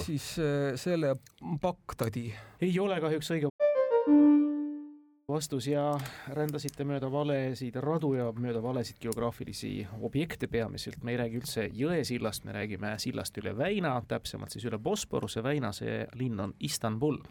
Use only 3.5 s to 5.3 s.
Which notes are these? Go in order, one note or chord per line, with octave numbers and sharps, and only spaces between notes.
D5
C5
A#4
D4